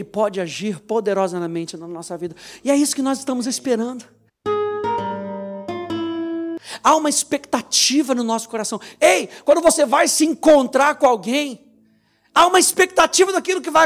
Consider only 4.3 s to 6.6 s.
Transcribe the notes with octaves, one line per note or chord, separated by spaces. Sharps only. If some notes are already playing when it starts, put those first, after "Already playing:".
G#4
A#4
G3
F4
E4